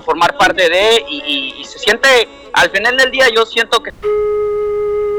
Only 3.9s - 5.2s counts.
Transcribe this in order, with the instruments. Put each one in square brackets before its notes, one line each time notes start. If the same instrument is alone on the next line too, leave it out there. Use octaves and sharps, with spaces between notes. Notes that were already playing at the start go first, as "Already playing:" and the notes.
[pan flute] G#4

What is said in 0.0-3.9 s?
Formar parte de y, y- y se siente, al final del día yo siento que